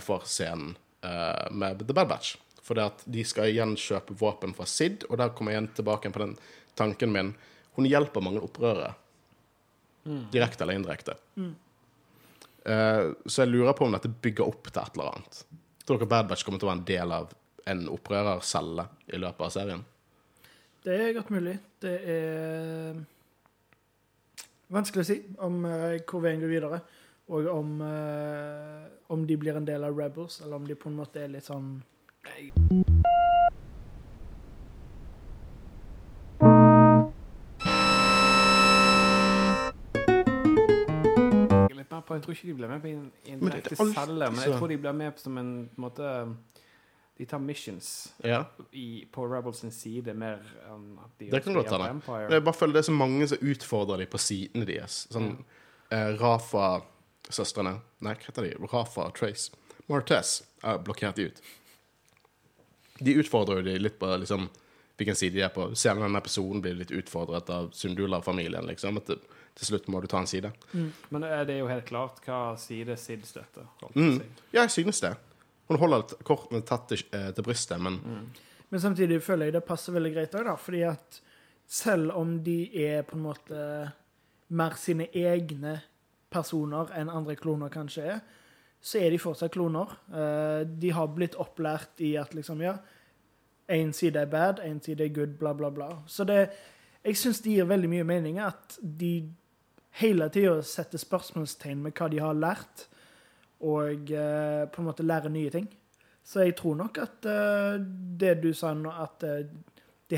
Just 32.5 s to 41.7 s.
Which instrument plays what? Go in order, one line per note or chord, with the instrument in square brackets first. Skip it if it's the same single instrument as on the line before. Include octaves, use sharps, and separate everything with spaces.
[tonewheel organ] E2
F#3
E2
F5
[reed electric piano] B2 A3 [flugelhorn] D#4
[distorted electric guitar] G3 D#4 [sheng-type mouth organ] C4 A#4 D5 [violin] E6
[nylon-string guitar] C#5
F#4
C4
D#4
A4
G#4
D#3
A4
B3
G#3
G2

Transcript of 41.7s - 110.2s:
er litt mer på Jeg tror ikke de blir med på en, en er direkte celle, men jeg tror de blir med som en, på en måte De tar missions Ja. i, på Rebels sin side mer enn at de Det kan godt hende. Det. Jeg bare føler det er så mange som utfordrer dem på sidene deres. Sånn eh, Rafa-søstrene Nei, hva heter de? Rafa og Trace. Martez har blokkert de ut. De utfordrer jo de litt på liksom, hvilken side de er på. Senere i denne episoden blir de litt utfordret av Sundula-familien. Liksom, at det, til slutt må du ta en side. Men er det er jo helt klart hva side Sid støtter. Mm. Ja, jeg synes det. Hun holder kortene tatt til, eh, til brystet, men Men samtidig føler jeg det passer veldig greit òg, da. Fordi at selv om de er på en måte mer sine egne personer enn andre kloner kanskje er, så er de fortsatt kloner. Eh, De har blitt opplært i at liksom, ja Én side er bad, én side er good, bla, bla, bla. Så det Jeg syns det gir veldig mye mening at de hele tida setter spørsmålstegn med hva de har lært, og eh, på en måte lærer nye ting. Så jeg tror nok at eh, det du sa nå, at eh, de